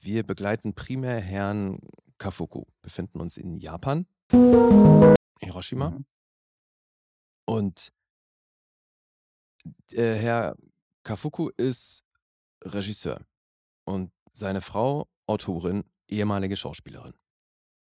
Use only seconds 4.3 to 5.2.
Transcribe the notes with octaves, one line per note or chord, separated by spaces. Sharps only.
B3
A#4
G#3
D#3
B4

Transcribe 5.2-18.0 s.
Hiroshima. Mhm. Und äh, Herr Kafuku ist Regisseur und seine Frau Autorin, ehemalige Schauspielerin.